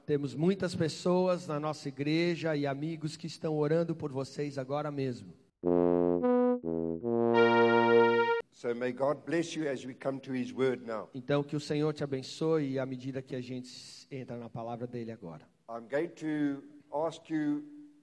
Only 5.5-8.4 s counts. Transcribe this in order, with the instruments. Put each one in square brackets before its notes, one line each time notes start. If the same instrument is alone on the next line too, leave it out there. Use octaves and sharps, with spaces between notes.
[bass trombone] F2
B3
E2
A#2
[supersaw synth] A#4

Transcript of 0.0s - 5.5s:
Temos muitas pessoas na nossa igreja e amigos que estão orando por vocês agora mesmo.